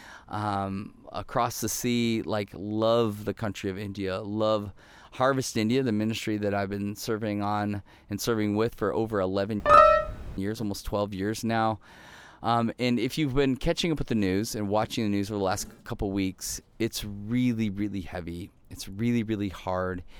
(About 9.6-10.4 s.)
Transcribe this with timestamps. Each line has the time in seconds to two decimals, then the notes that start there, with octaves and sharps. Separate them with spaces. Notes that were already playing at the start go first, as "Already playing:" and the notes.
9.66 D5
9.70 D#6
9.73 E6
9.77 D#5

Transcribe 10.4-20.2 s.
years, almost 12 years now. Um, and if you've been catching up with the news and watching the news over the last couple weeks, it's really, really heavy. It's really, really hard.